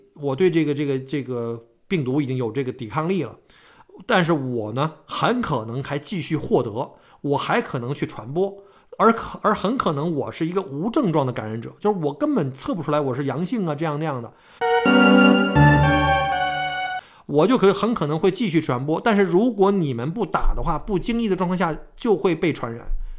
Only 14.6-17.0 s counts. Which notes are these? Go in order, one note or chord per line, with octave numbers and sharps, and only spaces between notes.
A#4 F#5
G3 B3 C#4 F6
D2 D3 A5
C#5 G5
F#5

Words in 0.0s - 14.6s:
我对这个这个这个病毒已经有这个抵抗力了，但是我呢，很可能还继续获得，我还可能去传播，而可而很可能我是一个无症状的感染者，就是我根本测不出来我是阳性啊，这样那样的，